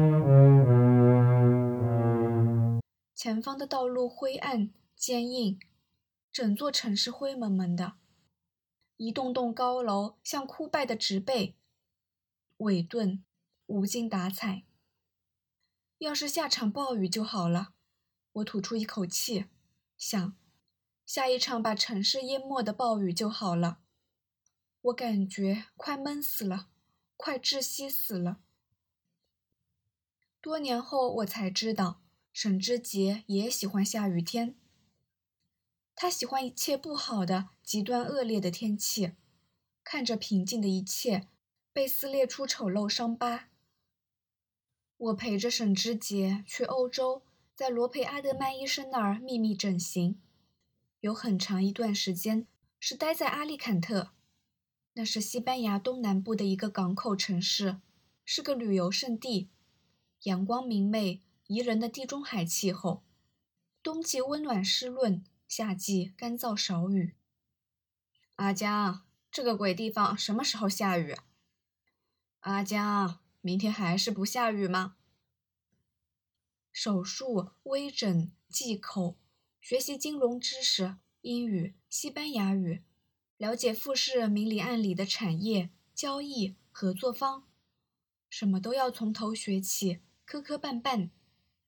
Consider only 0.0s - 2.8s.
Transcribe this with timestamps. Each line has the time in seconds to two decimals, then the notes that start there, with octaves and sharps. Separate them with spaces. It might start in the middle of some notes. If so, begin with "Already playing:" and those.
Already playing: D#3
0.27 C#3
0.65 B2
1.80 A#2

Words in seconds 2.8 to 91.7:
前方的道路灰暗坚硬，整座城市灰蒙蒙的，一栋栋高楼像枯败的植被，萎顿，无精打采。要是下场暴雨就好了，我吐出一口气，想。下一场把城市淹没的暴雨就好了。我感觉快闷死了，快窒息死了。多年后我才知道，沈之杰也喜欢下雨天。他喜欢一切不好的、极端恶劣的天气，看着平静的一切被撕裂出丑陋伤疤。我陪着沈之杰去欧洲，在罗培阿德曼医生那儿秘密整形。有很长一段时间是待在阿利坎特，那是西班牙东南部的一个港口城市，是个旅游胜地，阳光明媚宜人的地中海气候，冬季温暖湿润，夏季干燥少雨。阿江，这个鬼地方什么时候下雨？阿江，明天还是不下雨吗？手术、微整、忌口。学习金融知识、英语、西班牙语，了解富士明里暗里的产业、交易、合作方，什么都要从头学起，磕磕绊绊。